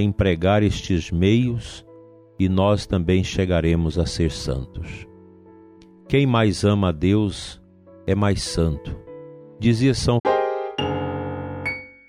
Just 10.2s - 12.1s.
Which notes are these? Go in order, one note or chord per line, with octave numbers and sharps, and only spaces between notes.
G4 G#4 A#4 C5 D#5 G5
F#1 D3 G#4 F7
C#7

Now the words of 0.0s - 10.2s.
empregar estes meios e nós também chegaremos a ser santos. Quem mais ama a Deus é mais santo. Dizia São